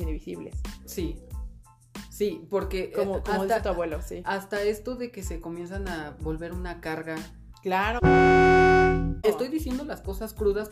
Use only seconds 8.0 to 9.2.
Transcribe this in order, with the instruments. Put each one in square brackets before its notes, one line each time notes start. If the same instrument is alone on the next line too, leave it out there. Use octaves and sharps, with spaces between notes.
[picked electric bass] D#1 E3 C#4 [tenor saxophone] F#4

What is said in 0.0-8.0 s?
invisibles. Sí. Sí, porque Como, eh, como hasta, dice tu abuelo, sí. hasta esto de que se comienzan a volver una carga. Claro.